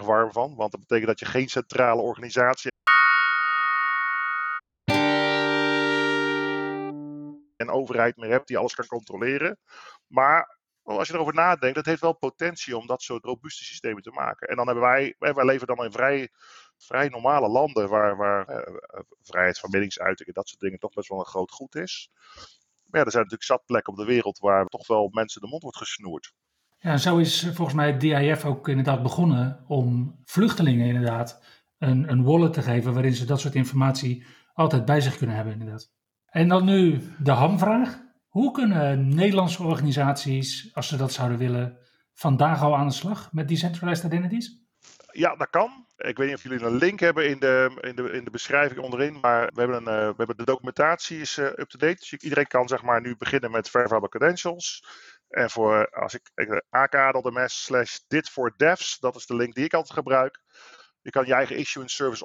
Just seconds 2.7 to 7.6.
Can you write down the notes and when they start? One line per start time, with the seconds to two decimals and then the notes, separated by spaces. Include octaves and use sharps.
2.87 C#6 D#6 F6 F#6 A#6 C#7
4.90 D3 D4 G4 A#4